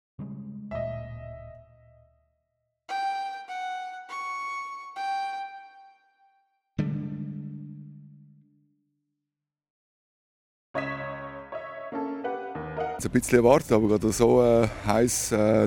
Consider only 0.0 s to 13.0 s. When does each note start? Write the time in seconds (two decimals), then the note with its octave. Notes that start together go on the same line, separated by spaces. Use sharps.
0.19 C#3 G3 G#3
0.71 D1 A#2 D#5 E5
2.89 G5
3.48 F#5
4.09 C#6
4.96 G5
6.78 D3 G3 G#3
10.74 C#2 C#5 D#5 G#6 B6 E7
11.52 C#5 D#5 E5
11.92 A#3 C#4 A4
12.24 G4 B4 F#5
12.55 D#2
12.77 A#4 D#5 F5 F#5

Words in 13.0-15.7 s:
es ein bisschen erwartet, aber gerade so äh, heiß äh,